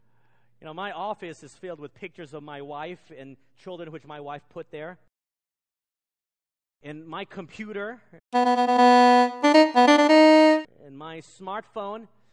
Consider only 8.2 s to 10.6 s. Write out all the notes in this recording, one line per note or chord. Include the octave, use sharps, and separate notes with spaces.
B3
B3
B3
B3
B3
D4
D#4
B3
D4
D4
D#4